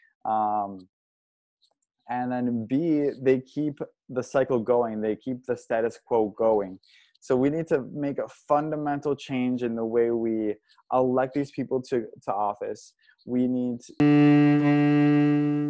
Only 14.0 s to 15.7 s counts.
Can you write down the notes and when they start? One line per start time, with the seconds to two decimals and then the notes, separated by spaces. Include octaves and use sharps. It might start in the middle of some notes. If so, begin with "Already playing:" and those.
Already playing: D3
14.63 D3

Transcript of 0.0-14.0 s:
um, and then b they keep the cycle going. They keep the status quo going so we need to make a fundamental change in the way we elect these people to, to office. We need